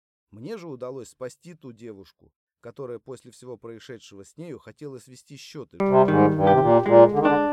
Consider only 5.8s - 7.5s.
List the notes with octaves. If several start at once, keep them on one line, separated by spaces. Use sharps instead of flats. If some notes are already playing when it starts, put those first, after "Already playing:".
Already playing: G3
C3
G#2 D#3
G2
C3 G4
A#2
G#2
A#2 G#3
D3
D#3
D3 D4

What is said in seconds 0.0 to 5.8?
Мне же удалось спасти ту девушку, которая после всего происшедшего с нею хотела свести счеты